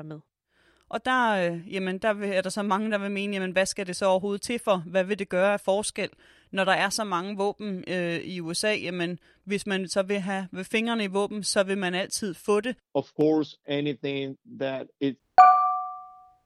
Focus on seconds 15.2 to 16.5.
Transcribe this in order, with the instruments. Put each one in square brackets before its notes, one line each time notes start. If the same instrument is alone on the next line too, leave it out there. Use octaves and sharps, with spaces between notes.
[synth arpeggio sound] F#5 D6